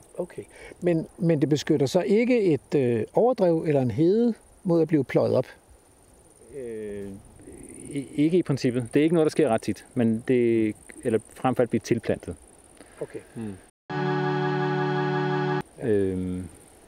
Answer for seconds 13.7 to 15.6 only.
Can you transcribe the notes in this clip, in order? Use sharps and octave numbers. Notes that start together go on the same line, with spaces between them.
D3 F#3 G#5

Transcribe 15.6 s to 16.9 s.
Ja. Øh,